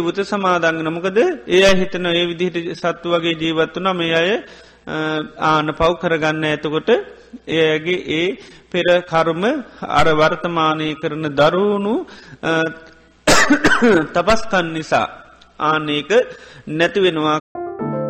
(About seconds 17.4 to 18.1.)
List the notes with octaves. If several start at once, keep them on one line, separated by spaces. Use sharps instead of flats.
F4
G4
D3 A3 E4 A4
C5